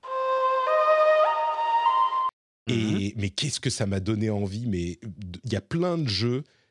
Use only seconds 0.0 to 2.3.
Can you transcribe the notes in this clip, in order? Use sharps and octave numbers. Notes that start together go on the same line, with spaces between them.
C5
D#5
A#5
A#5
C6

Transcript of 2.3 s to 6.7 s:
Et mais qu'est-ce que ça m'a donné envie Mais il y a plein de jeux